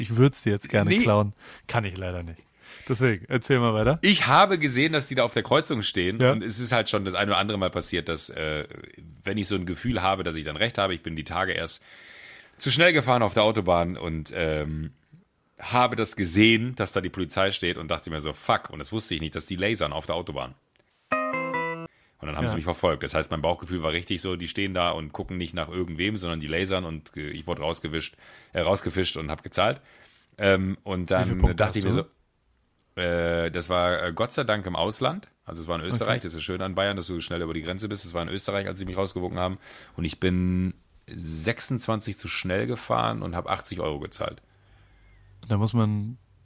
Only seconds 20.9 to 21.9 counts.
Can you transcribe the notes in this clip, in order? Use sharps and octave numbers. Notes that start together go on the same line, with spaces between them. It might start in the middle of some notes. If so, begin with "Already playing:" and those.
C4 D#5
E3 C5
E3 B4